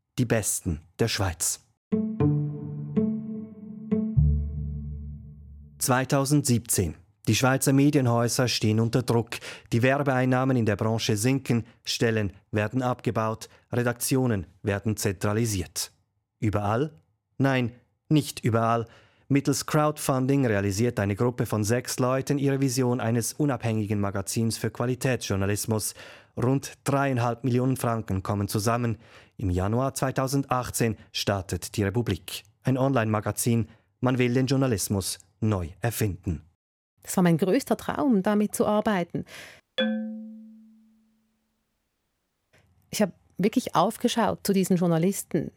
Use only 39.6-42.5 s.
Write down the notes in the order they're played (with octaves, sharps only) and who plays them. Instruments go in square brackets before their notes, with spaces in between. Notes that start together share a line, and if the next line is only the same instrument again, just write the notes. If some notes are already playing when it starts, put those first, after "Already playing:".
[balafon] A3 C5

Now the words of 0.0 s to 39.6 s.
Die Besten der Schweiz 2017 die Schweizer Medienhäuser stehen unter Druck, die Werbeeinnahmen in der Branche sinken, Stellen werden abgebaut, Redaktionen werden zentralisiert. Überall Nein, nicht überall. Mittels Crowdfunding realisiert eine Gruppe von sechs Leuten ihre Vision eines unabhängigen Magazins für Qualitätsjournalismus. Rund dreieinhalb Millionen Franken kommen zusammen. Im Januar 2018 startet die Republik. Ein Online-Magazin. Man will den Journalismus neu erfinden. Das war mein größter Traum, damit zu arbeiten.